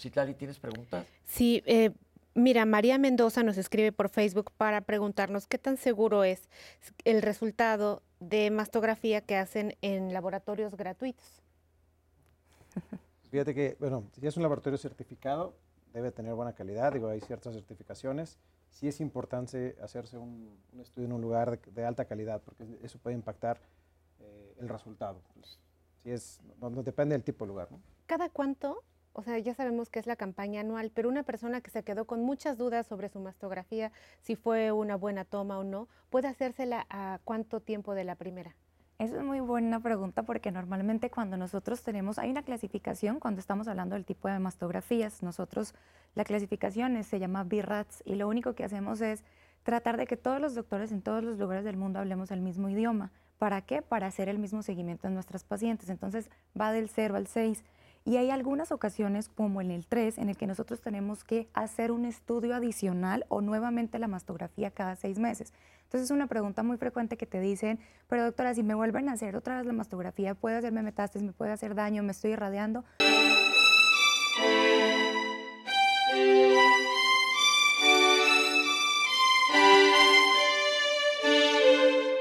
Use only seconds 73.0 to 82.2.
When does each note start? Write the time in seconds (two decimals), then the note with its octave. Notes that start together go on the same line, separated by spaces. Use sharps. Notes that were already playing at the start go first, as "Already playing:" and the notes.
Already playing: A3 D4 G4 E6
73.53 E6
73.96 D6
74.38 A3 C4 E4 B5
75.67 G5
76.09 C4 G4
76.52 B5
76.95 C6
77.37 D6
77.80 D4 F#4 A4 D6
78.23 E6
78.65 D6
79.08 C6
79.51 D4 G4 B5
79.93 C6
80.36 D5
81.22 D4 A4 D5
81.64 C5